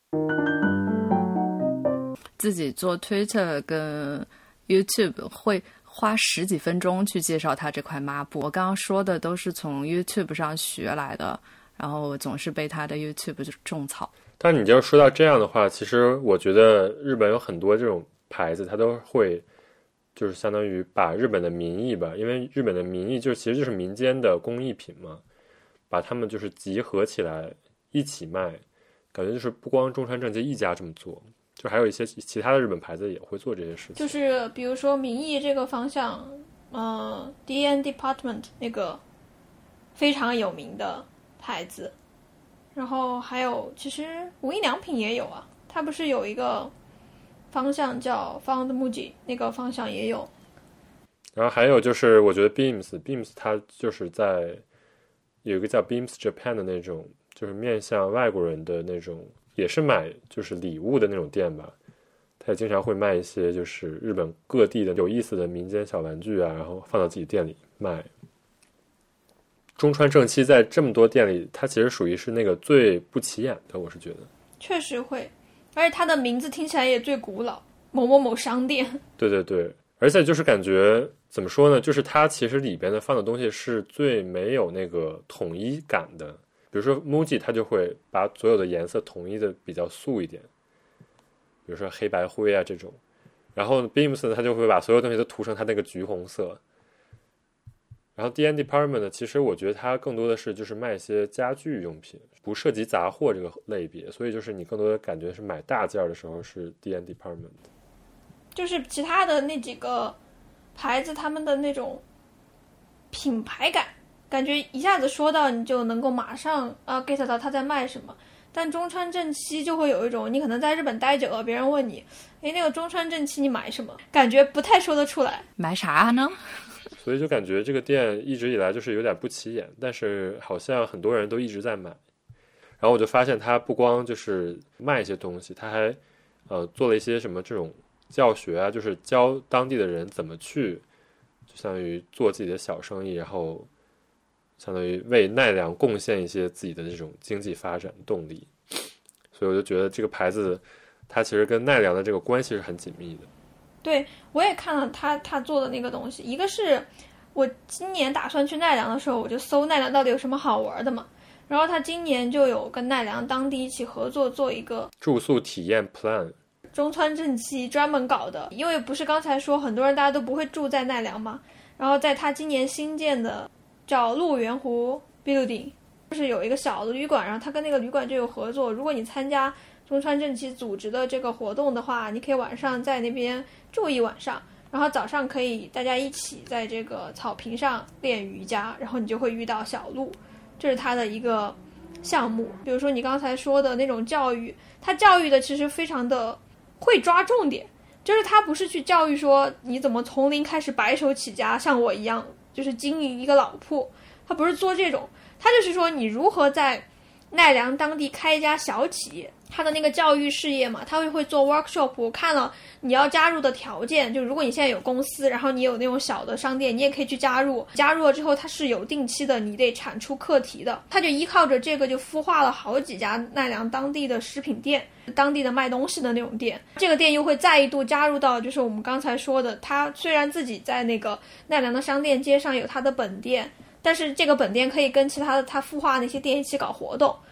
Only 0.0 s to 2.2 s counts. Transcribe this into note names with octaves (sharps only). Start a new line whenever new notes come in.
D#3
F#6
D4
G6
G2 F#6
A3
F#3 G5
D#4 F#5
C3 D#5
C4 D5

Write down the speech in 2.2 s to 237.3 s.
自己做 Twitter 跟 YouTube 会花十几分钟去介绍他这块抹布。我刚刚说的都是从 YouTube 上学来的，然后总是被他的 YouTube 就种草。但你就说到这样的话，其实我觉得日本有很多这种牌子，它都会。就是相当于把日本的民意吧，因为日本的民意就是其实就是民间的工艺品嘛，把它们就是集合起来一起卖，感觉就是不光中川正介一家这么做，就还有一些其他的日本牌子也会做这些事情。就是比如说民意这个方向，嗯，D N Department 那个 非常有名的牌子，然后还有，其实无印良品也有啊，它不是有一个 方向叫 Found Muji，那个方向也有。然后还有就是，我觉得 Beams，Beams 它就是在 有一个叫 Beams Japan 的那种，就是面向外国人的那种，也是买就是礼物的那种店吧。它也经常会卖一些就是日本各地的有意思的民间小玩具啊，然后放到自己店里卖。中川正七在这么多店里，它其实属于是那个最不起眼的，我是觉得。确实会，而且它的名字听起来也最古老，某某某商店。对对对，而且就是感觉怎么说呢？就是它其实里边的放的东西是最没有那个统一感的。比如说 MUJI，它就会把所有的颜色统一的比较素一点，比如说黑白灰啊这种。然后 Beams 呢，它就会把所有东西都涂成它那个橘红色。然后 D N Department 呢，其实我觉得它更多的是就是卖一些家具用品，不涉及杂货这个类别，所以就是你更多的感觉是买大件儿的时候是 D N Department。就是其他的那几个牌子，他们的那种品牌感，感觉一下子说到你就能够马上啊 get 到他在卖什么。但中川正七就会有一种，你可能在日本待久了，别人问你，哎，那个中川正七你买什么？感觉不太说得出来。买啥呢？所以就感觉这个店一直以来就是有点不起眼，但是好像很多人都一直在买。然后我就发现他不光就是卖一些东西，他还呃做了一些什么这种教学啊，就是教当地的人怎么去，就相当于做自己的小生意，然后相当于为奈良贡献一些自己的这种经济发展动力。所以我就觉得这个牌子它其实跟奈良的这个关系是很紧密的。对我也看了他他做的那个东西，一个是我今年打算去奈良的时候，我就搜奈良到底有什么好玩的嘛。然后他今年就有跟奈良当地一起合作做一个住宿体验 Plan，中川正七专门搞的，因为不是刚才说很多人大家都不会住在奈良嘛，然后在他今年新建的 叫鹿园湖 Building，就是有一个小的旅馆，然后他跟那个旅馆就有合作，如果你参加中川正七组织的这个活动的话，你可以晚上在那边住一晚上，然后早上可以大家一起在这个草坪上练瑜伽，然后你就会遇到小鹿，这是他的一个项目。比如说你刚才说的那种教育，他教育的其实非常的会抓重点，就是他不是去教育说你怎么从零开始白手起家，像我一样就是经营一个老铺，他不是做这种，他就是说你如何在奈良当地开一家小企业。他的那个教育事业嘛，他会会做 workshop。我看了你要加入的条件，就如果你现在有公司，然后你有那种小的商店，你也可以去加入。加入了之后，它是有定期的，你得产出课题的。他就依靠着这个，就孵化了好几家奈良当地的食品店，当地的卖东西的那种店。这个店又会再一度加入到，就是我们刚才说的，他虽然自己在那个奈良的商店街上有他的本店，但是这个本店可以跟其他的他孵化那些店一起搞活动。